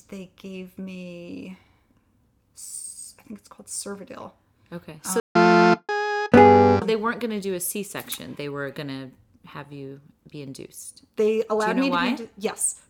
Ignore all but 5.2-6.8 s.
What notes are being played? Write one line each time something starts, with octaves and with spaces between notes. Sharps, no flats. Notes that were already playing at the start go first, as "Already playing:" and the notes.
F3 A3 F4
G#4
G2 B3 G#4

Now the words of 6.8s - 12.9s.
they weren't going to do a C section. They were going to have you be induced. They allowed know me to why? be yes,